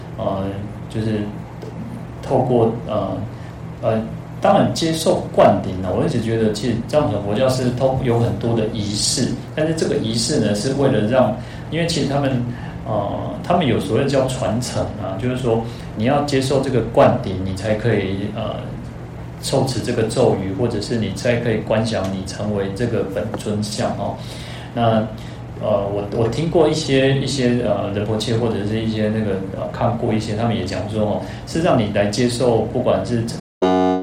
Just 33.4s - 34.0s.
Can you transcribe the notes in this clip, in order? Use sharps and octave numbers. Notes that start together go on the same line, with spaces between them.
F#2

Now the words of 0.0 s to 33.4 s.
呃，就是透过呃呃，当然接受灌顶呢，我一直觉得其实藏传佛教是通有很多的仪式，但是这个仪式呢是为了让，因为其实他们呃，他们有所谓叫传承啊，就是说你要接受这个灌顶，你才可以呃。受持这个咒语，或者是你才可以观想你成为这个本尊像哦。那呃，我我听过一些一些呃仁波切或者是一些那个呃看过一些，他们也讲说哦，是让你来接受，不管是